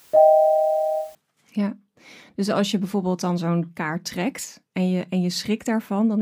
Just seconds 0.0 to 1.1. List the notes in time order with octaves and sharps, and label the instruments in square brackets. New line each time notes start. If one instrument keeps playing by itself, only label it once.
[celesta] D#5 E5 G5